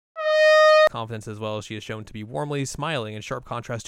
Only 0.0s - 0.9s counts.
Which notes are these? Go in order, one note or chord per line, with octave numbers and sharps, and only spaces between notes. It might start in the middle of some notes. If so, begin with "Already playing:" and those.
D#5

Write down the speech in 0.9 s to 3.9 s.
confidence as well. She is shown to be warmly smiling, in sharp contrast